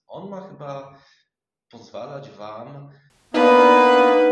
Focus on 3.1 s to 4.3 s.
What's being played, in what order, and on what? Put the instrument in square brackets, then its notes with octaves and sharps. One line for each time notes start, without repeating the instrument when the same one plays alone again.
[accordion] A#3 B3 [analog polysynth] D4 D#4 [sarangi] B4